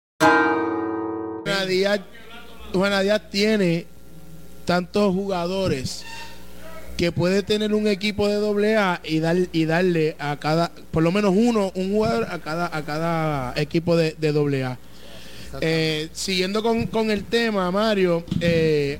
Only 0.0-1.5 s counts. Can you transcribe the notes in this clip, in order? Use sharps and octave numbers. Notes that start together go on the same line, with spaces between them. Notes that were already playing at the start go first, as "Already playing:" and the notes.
F#2 A2 D#4 A#4 G#5